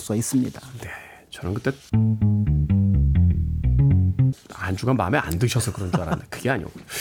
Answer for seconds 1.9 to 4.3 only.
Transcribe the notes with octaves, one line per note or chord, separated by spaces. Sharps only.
A2
G#2
D2
G2
C#2
F2
D#1
B1
C#3
F#2
C3